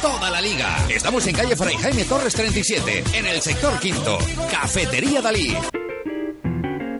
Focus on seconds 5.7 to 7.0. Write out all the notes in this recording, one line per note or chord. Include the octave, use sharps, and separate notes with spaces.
F4 A4 A#4
A4 A#4 C5
D#4 E4 G4 G#4 D5
E2 B2 E3 F3
D3 C#4 F#4 B4 G5
A#3 C#4 G#4 A#4 C5 F5